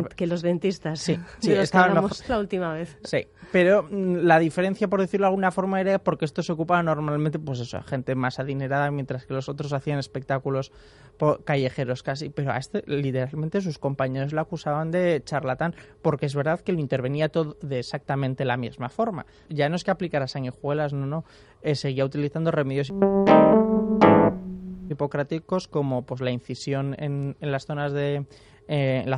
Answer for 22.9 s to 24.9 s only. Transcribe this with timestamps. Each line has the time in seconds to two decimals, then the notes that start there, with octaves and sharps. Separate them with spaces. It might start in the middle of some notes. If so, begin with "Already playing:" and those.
Already playing: G3
23.02 G3
23.26 D#3 G3 A3 C4 D#4
23.52 A3
23.77 G#3
24.01 A1 G#2 E3 F#3 A3 D4